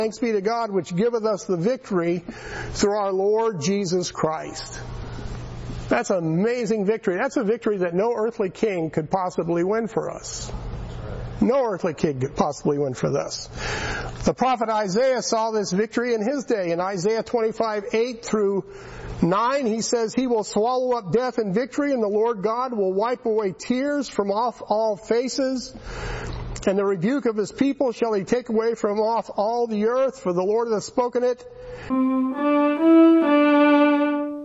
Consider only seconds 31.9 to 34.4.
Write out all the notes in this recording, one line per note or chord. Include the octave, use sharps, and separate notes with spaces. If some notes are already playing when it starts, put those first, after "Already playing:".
Already playing: C4
D4
E4
D4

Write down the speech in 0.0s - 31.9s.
thanks be to God which giveth us the victory through our Lord Jesus Christ. That's an amazing victory. That's a victory that no earthly king could possibly win for us. No earthly king could possibly win for this. The prophet Isaiah saw this victory in his day. In Isaiah 25, 8 through 9, he says, He will swallow up death in victory, and the Lord God will wipe away tears from off all faces. And the rebuke of his people shall he take away from off all the earth, for the Lord hath spoken it.